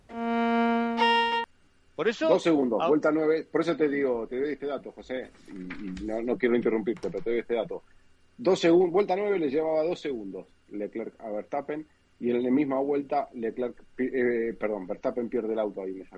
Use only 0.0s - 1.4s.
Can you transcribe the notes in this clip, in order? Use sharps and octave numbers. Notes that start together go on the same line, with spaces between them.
A#3
A#4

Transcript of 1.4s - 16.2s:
Por eso. Dos segundos, vuelta nueve. Por eso te digo, te doy este dato, José, y, no, quiero interrumpirte, pero te doy este dato. Dos segundos, vuelta nueve le llevaba dos segundos Leclerc a Verstappen y en la misma vuelta Leclerc, eh, perdón, Verstappen pierde el auto ahí en esa